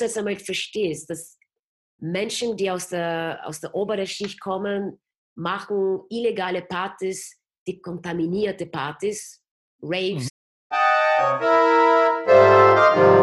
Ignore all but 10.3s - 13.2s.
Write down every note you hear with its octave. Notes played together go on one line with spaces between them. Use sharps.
D#5 F#5 G5 A5
C3 C#5 D#6
E4 A#4 E5
G#2 G3 F4 A4 C5 E5
D#5 F5 C6 D6 F6 G6
G#2 C3 D#3 F3 G3 F4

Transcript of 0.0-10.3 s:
du jetzt einmal verstehst, dass Menschen, die aus der, aus der oberen Schicht kommen, machen illegale Partys, die kontaminierte Partys, Raves,